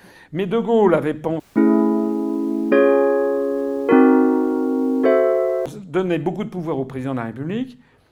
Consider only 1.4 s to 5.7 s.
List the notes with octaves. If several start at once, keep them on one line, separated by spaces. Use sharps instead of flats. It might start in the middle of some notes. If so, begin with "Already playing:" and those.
A3 C#4 E4 G#4
C#4 F4 G#4 C#5
C4 D#4 F#4 A#4
F#4 A4 C5 E5